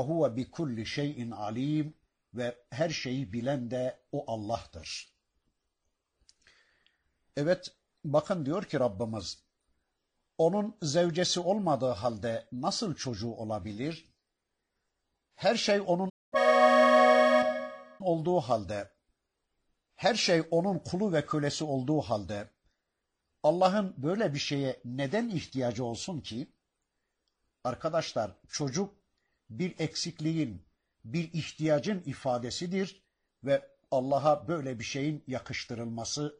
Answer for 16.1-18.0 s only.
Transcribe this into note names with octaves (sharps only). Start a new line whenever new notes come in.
B3 C#5 D#5 C#6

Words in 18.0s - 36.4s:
olduğu halde her şey onun kulu ve kölesi olduğu halde Allah'ın böyle bir şeye neden ihtiyacı olsun ki? Arkadaşlar çocuk bir eksikliğin, bir ihtiyacın ifadesidir ve Allah'a böyle bir şeyin yakıştırılması